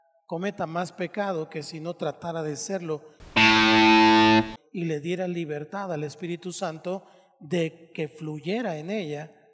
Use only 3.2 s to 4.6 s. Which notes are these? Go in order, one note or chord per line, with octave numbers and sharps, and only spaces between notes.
A2